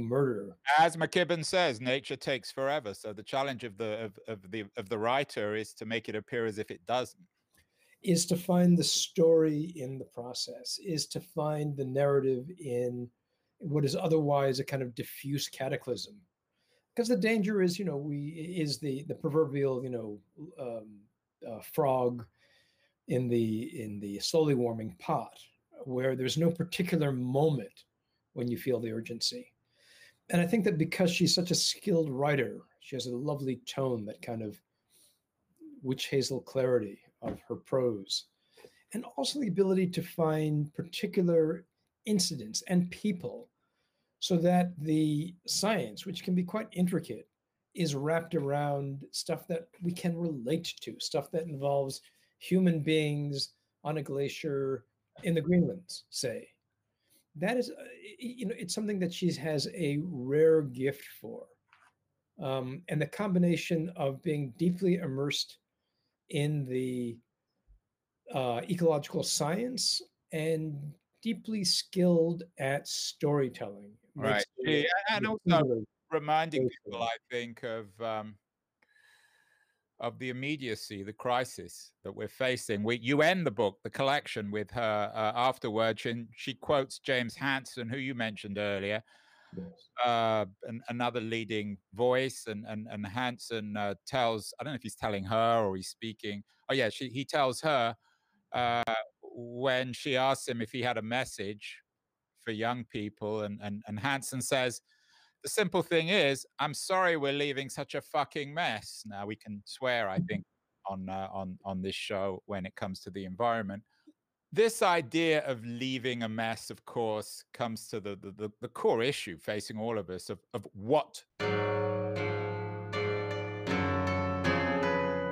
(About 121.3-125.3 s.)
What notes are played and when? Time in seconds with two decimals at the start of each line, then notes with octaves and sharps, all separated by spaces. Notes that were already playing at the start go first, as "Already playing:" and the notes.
121.40 G#2 F#3 D5
122.16 G#2 F3
122.93 G#2 F3 D5
123.31 D5
123.67 F#2 D3 F3 A4
124.07 A4
124.44 F2 C#3 F3 G#4
124.83 B4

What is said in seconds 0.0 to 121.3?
murder. As McKibben says, nature takes forever. So the challenge of the of, of, the of the writer is to make it appear as if it doesn't. Is to find the story in the process. Is to find the narrative in what is otherwise a kind of diffuse cataclysm because the danger is you know we is the the proverbial you know um, uh, frog in the in the slowly warming pot where there's no particular moment when you feel the urgency. And i think that because she's such a skilled writer she has a lovely tone that kind of witch hazel clarity of her prose and also the ability to find particular incidents and people so that the science, which can be quite intricate, is wrapped around stuff that we can relate to, stuff that involves human beings on a glacier in the Greenlands, say. That is, uh, you know, it's something that she has a rare gift for. Um, and the combination of being deeply immersed in the uh, ecological science and deeply skilled at storytelling. Right. yeah, and also reminding people i think of um, of the immediacy the crisis that we're facing. We you end the book the collection with her uh, afterwards and she quotes james hansen who you mentioned earlier uh, an, another leading voice, and and and Hansen uh, tells I don't know if he's telling her or he's speaking. Oh yeah, she, he tells her uh, when she asks him if he had a message for young people, and and and Hansen says. The simple thing is, I'm sorry we're leaving such a fucking mess. Now we can swear, I think, on uh, on on this show when it comes to the environment this idea of leaving a mess, of course, comes to the, the, the, core issue facing all of us of, of what